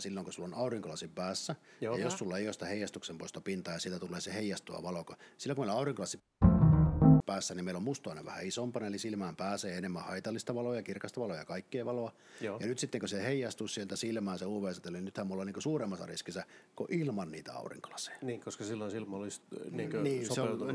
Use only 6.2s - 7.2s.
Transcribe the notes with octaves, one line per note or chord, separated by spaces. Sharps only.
A1 F#2 F3 A3
D1 B2 D#3 E3
D2 D#3
E1
D#3 A3 C4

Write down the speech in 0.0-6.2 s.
silloin, kun sulla on aurinkolasin päässä. Joo. Ja jos sulla ei ole sitä heijastuksen poistopintaa ja siitä tulee se heijastua valo. Silloin kun meillä on aurinkolasin